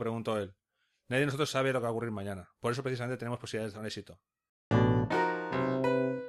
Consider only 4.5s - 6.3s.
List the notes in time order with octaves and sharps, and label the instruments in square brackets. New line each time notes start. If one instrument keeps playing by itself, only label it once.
[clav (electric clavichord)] A1 B2 [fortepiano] D4
[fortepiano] F3 F#4 A#4 [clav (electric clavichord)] D#4
[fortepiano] B1 [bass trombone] C3
[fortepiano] B4